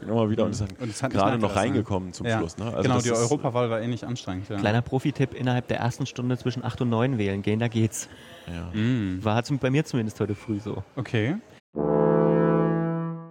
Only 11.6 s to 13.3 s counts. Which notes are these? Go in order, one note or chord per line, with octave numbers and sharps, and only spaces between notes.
D2 E3